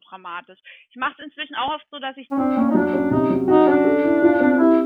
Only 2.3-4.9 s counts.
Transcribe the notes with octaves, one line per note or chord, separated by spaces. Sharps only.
C#4
C4 D4
A#3 C#4
D#4
F#3 D4
C#4
C3 D#4
F#3
D#4 F#4
C#4 D4
A4
E4
F4
C4
E4 G4